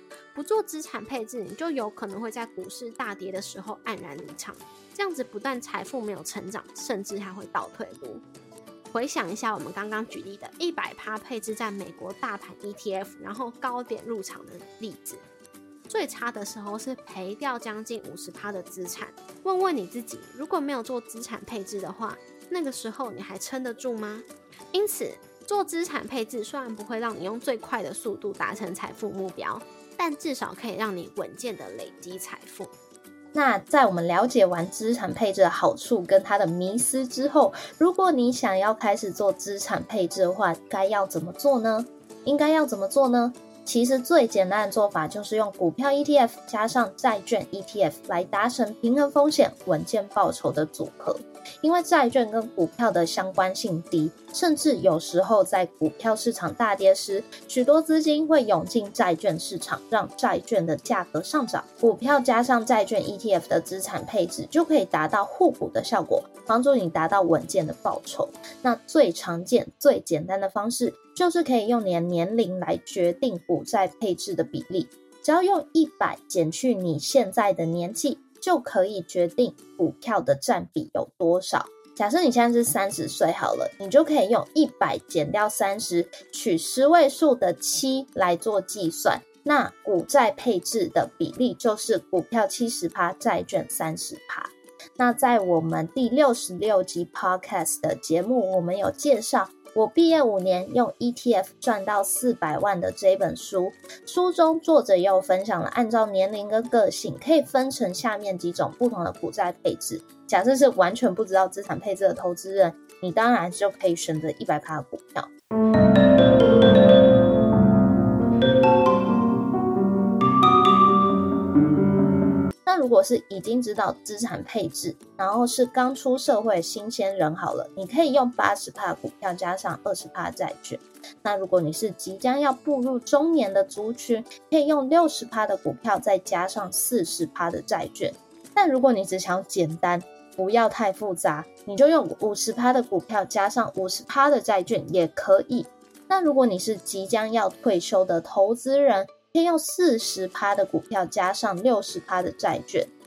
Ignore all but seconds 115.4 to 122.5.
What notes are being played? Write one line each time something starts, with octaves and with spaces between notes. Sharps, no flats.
A3
C2 D#5
C4 D5
A#2 C5
A3 A#4
C2 C5
D5
C4 C5
A#2
A3
C2
C4
A#2
A#3
C3 C5
F#4 A5
G3 C6
A#3
C3
F#4
G3
A#3
C3 D6
F#4 D#6
G3 D6
G3
F#2
F#2
D3
G3
F#2
F#2